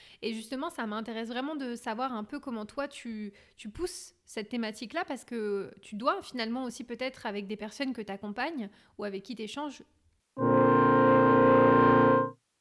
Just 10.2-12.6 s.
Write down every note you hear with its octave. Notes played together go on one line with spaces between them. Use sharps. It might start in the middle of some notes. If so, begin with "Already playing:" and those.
A#2 D3 C4 A#4 C5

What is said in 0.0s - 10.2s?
Et justement, ça m'intéresse vraiment de savoir un peu comment toi tu, tu pousses cette thématique-là parce que tu dois finalement aussi peut-être avec des personnes que tu accompagnes ou avec qui tu échanges,